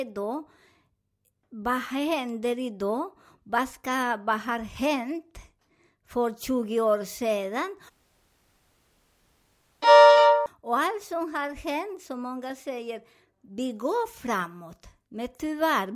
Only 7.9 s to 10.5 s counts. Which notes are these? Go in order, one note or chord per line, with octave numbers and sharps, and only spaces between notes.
A#4 D5